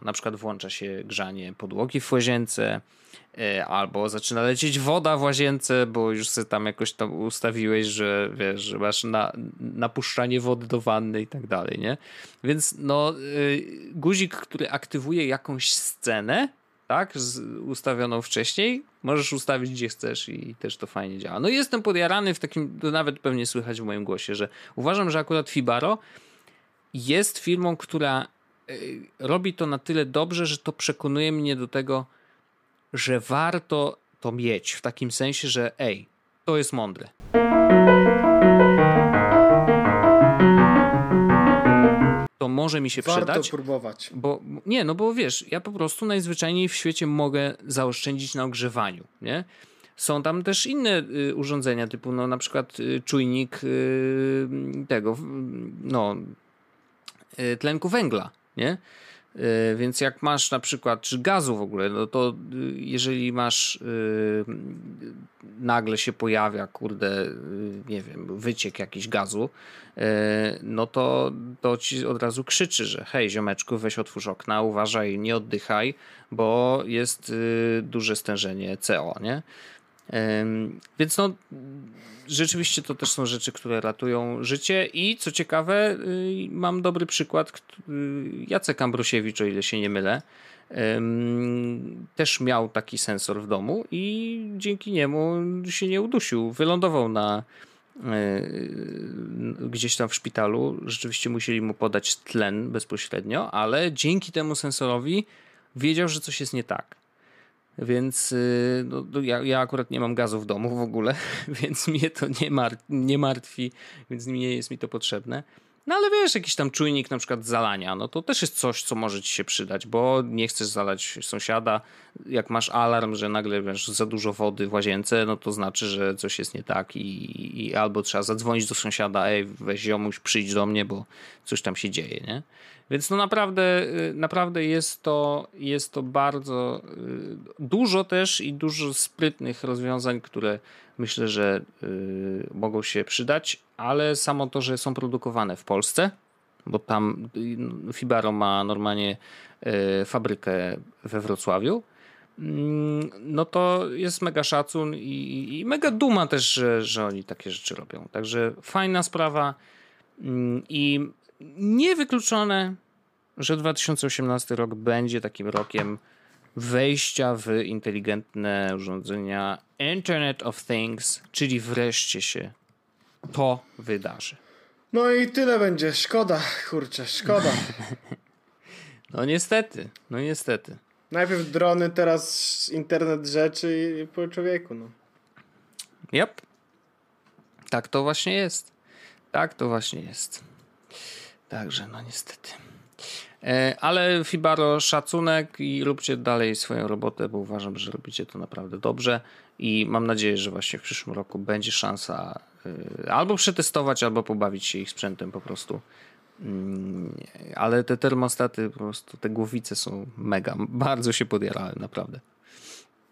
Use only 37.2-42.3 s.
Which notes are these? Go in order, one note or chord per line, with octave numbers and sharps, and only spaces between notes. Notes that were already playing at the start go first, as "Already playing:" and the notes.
A#3
E4
F#3
B4
A#3
E4
F#3
B4
D#3
A#3
G#2
E4
D#3
A#3
G#2
E4
C#3
F#3
E2
C#4
C#3
F#3
E2
C#4
B2
A#3
C#2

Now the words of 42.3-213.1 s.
To może mi się Warto przydać. próbować. Bo nie, no bo wiesz, ja po prostu najzwyczajniej w świecie mogę zaoszczędzić na ogrzewaniu, nie? Są tam też inne y, urządzenia, typu no, na przykład y, czujnik y, tego, no, tlenku węgla, nie? Więc jak masz na przykład, czy gazu w ogóle, no to jeżeli masz nagle się pojawia, kurde, nie wiem, wyciek jakiś gazu, no to, to ci od razu krzyczy, że hej ziomeczku, weź otwórz okna, uważaj, nie oddychaj, bo jest duże stężenie CO, nie? Więc no, rzeczywiście to też są rzeczy, które ratują życie i co ciekawe, y, mam dobry przykład, y, Jacek Ambrosiewicz, o ile się nie mylę, też miał taki sensor w domu i dzięki niemu się nie udusił. Wylądował na y, gdzieś tam w szpitalu. Rzeczywiście musieli mu podać tlen bezpośrednio, ale dzięki temu sensorowi wiedział, że coś jest nie tak. Więc y, no, no, ja, ja akurat nie mam gazu w domu w ogóle, więc mnie to nie, mar- nie martwi, więc nie jest mi to potrzebne. No ale wiesz, jakiś tam czujnik na przykład zalania, no to też jest coś, co może ci się przydać, bo nie chcesz zalać sąsiada. Jak masz alarm, że nagle wiesz, za dużo wody w łazience, no to znaczy, że coś jest nie tak i, i albo trzeba zadzwonić do sąsiada, ej, weź ziomuś, przyjdź do mnie, bo coś tam się dzieje, nie? Więc no naprawdę, y, naprawdę jest to, jest to bardzo y, dużo też i dużo sprytnych rozwiązań, które myślę, że y, mogą się przydać, ale samo to, że są produkowane w Polsce, bo tam y, Fibaro ma normalnie y, fabrykę we Wrocławiu, mm, no to jest mega szacun i, i mega duma też, że, że oni takie rzeczy robią. Także fajna sprawa mm, i niewykluczone, że 2018 rok będzie takim rokiem wejścia w inteligentne urządzenia Internet of Things, czyli wreszcie się to wydarzy. No i tyle będzie. Szkoda, kurczę, szkoda. No niestety, no niestety. Najpierw drony, teraz internet rzeczy i po człowieku, no. Yep. Tak to właśnie jest. Tak to właśnie jest. Także, no niestety. E, ale Fibaro, szacunek i róbcie dalej swoją robotę, bo uważam, że robicie to naprawdę dobrze i mam nadzieję, że właśnie w przyszłym roku będzie szansa e, albo przetestować, albo pobawić się ich sprzętem po prostu. Mm, ale te termostaty, po prostu te głowice są mega. Bardzo się podjarałem, naprawdę.